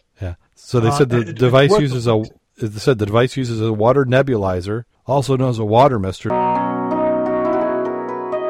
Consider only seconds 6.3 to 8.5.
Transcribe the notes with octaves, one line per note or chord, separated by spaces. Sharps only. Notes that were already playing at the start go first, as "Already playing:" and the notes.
Already playing: B2 F#3
C#4
D#4
F#4
E4
F#4
G#4
A#4
B4
D#5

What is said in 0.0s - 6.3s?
yeah. So they Uh, said the it- device uses a. They said the device uses a water nebulizer, also known as a water mister.